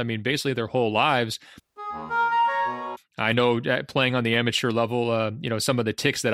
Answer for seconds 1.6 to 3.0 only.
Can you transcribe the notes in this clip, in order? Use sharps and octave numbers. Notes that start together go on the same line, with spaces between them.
G#4
D#2
A#4
A#5
C#5
B2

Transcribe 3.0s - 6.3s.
I know playing on the amateur level, uh, you know, some of the ticks that